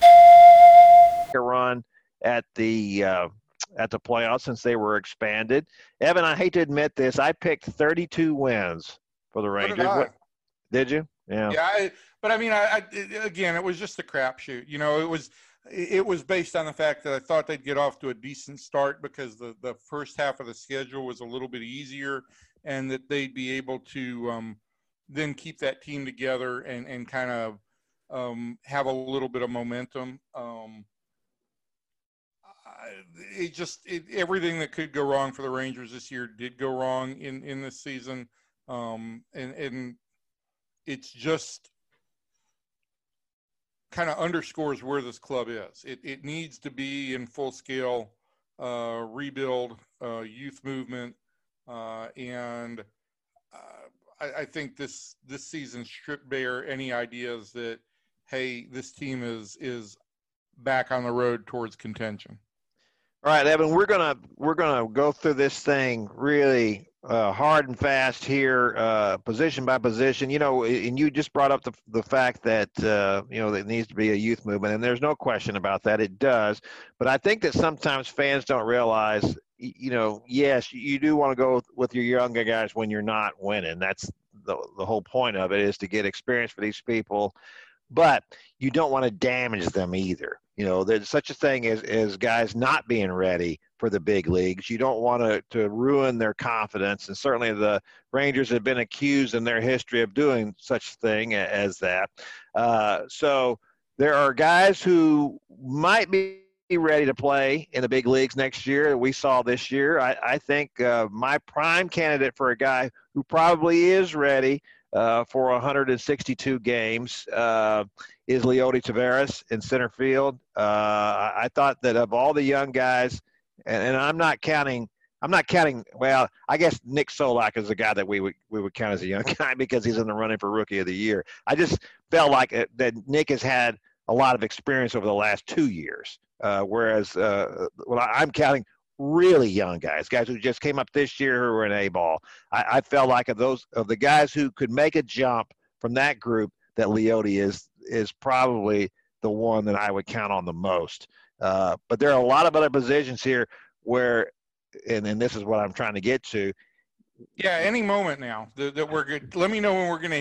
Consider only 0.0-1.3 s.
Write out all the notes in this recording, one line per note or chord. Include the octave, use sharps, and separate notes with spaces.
F5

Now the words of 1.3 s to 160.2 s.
a run at the uh, at the playoffs since they were expanded. Evan, I hate to admit this, I picked 32 wins for the Rangers. Did, what, did, you? Yeah. Yeah, I, but I mean, I, I, again, it was just a crapshoot. You know, it was it was based on the fact that I thought they'd get off to a decent start because the the first half of the schedule was a little bit easier, and that they'd be able to um, then keep that team together and and kind of um, have a little bit of momentum. Um, it just it, everything that could go wrong for the Rangers this year did go wrong in in this season, um, and and it's just kind of underscores where this club is. It it needs to be in full scale uh, rebuild, uh, youth movement, uh, and uh, I, I think this this season stripped bare any ideas that hey this team is is back on the road towards contention. All right, Evan, we're gonna we're gonna go through this thing really uh, hard and fast here, uh, position by position. You know, and you just brought up the the fact that uh, you know there needs to be a youth movement, and there's no question about that. It does, but I think that sometimes fans don't realize. You know, yes, you do want to go with your younger guys when you're not winning. That's the the whole point of it is to get experience for these people, but you don't want to damage them either you know, there's such a thing as, as guys not being ready for the big leagues. You don't want to, to ruin their confidence. And certainly the Rangers have been accused in their history of doing such thing as that. Uh, so there are guys who might be ready to play in the big leagues next year we saw this year. I, I think uh, my prime candidate for a guy who probably is ready uh, for 162 games uh, is Leody Taveras in center field. Uh, I thought that of all the young guys, and, and, I'm not counting. I'm not counting. Well, I guess Nick Solak is the guy that we would we would count as a young guy because he's in the running for Rookie of the Year. I just felt like it, that Nick has had a lot of experience over the last two years, uh, whereas uh, well, I'm counting really young guys, guys who just came up this year who were in A ball. I, I felt like of those of the guys who could make a jump from that group, that Leody is is probably the one that I would count on the most. Uh, but there are a lot of other positions here where, and, and this is what I'm trying to get to. Yeah, any moment now that, that we're good. Let me know when we're going to